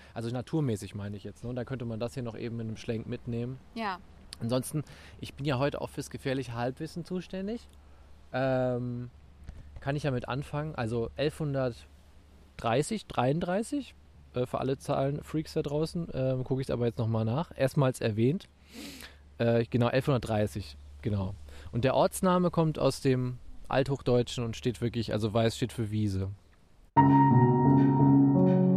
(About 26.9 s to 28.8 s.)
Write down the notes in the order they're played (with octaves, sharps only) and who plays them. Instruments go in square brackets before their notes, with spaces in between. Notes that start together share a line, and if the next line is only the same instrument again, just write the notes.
[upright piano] C#2 A#5
B2
C#2
C#2
F#3